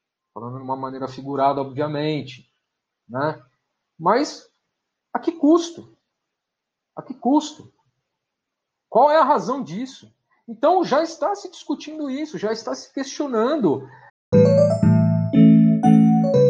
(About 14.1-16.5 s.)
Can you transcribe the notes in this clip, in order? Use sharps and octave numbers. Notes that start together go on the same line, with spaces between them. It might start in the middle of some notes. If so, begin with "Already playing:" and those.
A2 E3 G3 B4
C#5
D5
E5
A2 E3 G3
E3 A3 C#4
E3 A3 C#4 F#5
C#5
C#3 G3 B4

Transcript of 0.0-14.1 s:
falando de uma maneira figurada, obviamente, né? Mas a que custo? A que custo? Qual é a razão disso? Então já está se discutindo isso, já está se questionando